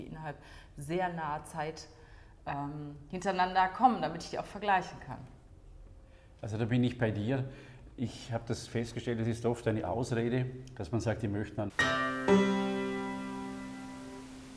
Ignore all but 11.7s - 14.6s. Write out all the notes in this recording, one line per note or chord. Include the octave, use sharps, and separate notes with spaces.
C3 C4 D5 A#6
G3